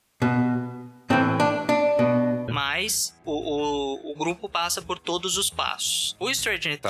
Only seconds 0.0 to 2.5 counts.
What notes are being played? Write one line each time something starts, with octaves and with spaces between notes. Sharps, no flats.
B2
A2 E3 C4
D4
D4
B2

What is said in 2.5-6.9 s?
Mas o, o, o grupo passa por todos os passos. O Stranger Tá.